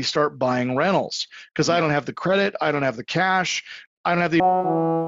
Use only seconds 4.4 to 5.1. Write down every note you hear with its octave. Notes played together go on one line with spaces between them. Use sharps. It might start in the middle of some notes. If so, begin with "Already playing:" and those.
Already playing: F#3
E3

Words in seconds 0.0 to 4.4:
start buying rentals because I don't have the credit, I don't have the cash, I don't have the